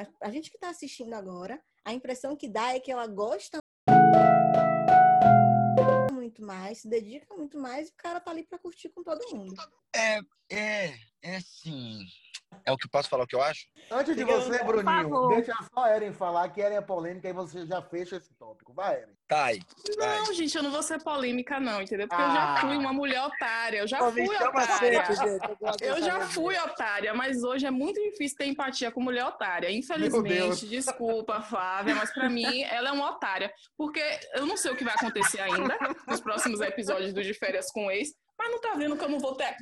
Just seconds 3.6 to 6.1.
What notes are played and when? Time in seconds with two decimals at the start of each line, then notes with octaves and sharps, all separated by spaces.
3.88 C#3 E3 A3 F#5
4.13 E5
4.21 F5
4.54 E5
4.88 F#5
5.21 B2 G#3 F5
5.77 C5
5.88 C#5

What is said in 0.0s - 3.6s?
Mas a gente que está assistindo agora, a impressão que dá é que ela gosta